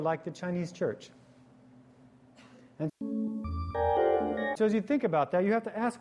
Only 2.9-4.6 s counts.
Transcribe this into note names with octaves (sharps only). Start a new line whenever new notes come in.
A3 C#4
E2 D6
A#4 D5 G5 G#5 A#5
F4 G4 A4 C5 D5 F#5
A3 D4
C#5 G#5 A#6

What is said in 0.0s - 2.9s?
like the Chinese church. And